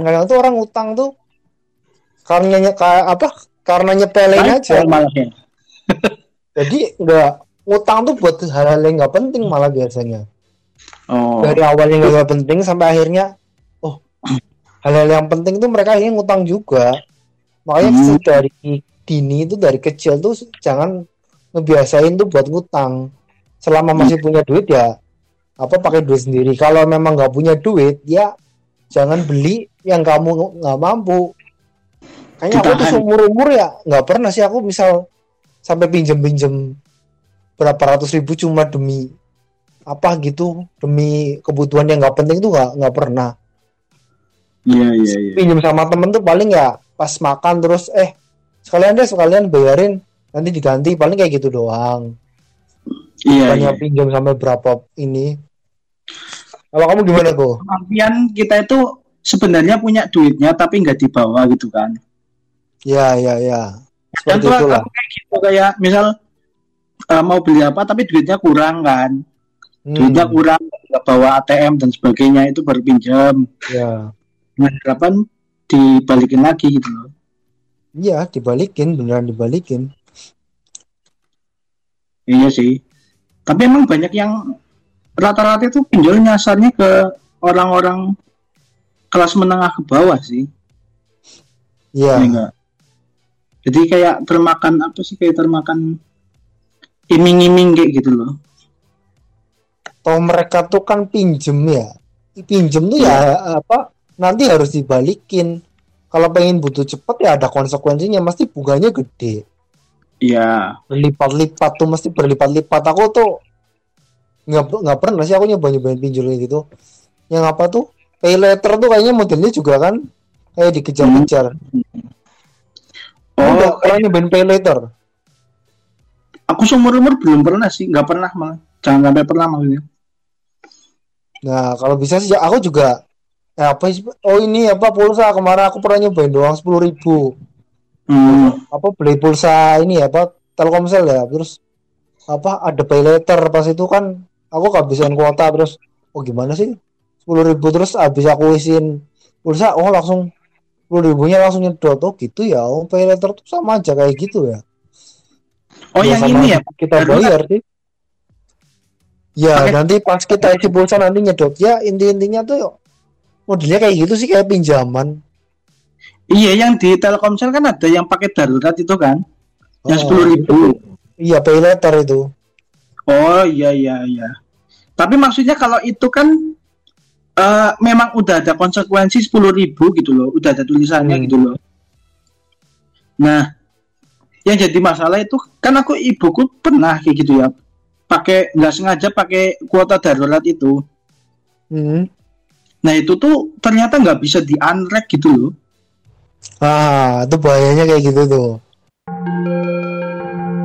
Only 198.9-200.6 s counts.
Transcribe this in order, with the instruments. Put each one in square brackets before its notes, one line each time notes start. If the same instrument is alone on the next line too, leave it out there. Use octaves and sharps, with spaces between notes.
[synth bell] F3
F4
C5
C5
C5
F4
F3
F3